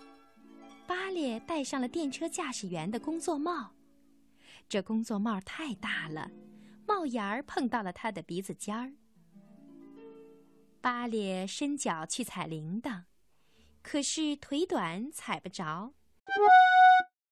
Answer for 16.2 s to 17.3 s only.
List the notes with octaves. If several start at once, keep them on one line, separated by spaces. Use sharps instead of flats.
G5
G#4
F#5